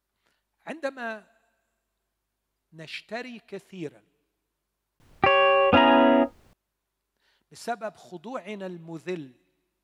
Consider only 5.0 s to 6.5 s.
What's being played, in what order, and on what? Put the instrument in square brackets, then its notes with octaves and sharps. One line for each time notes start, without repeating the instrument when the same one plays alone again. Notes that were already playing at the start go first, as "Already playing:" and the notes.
[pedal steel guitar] G4 C#5
B3 C#4 E4 G#4 A#5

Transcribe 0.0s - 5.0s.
عندما نشتري كثيرا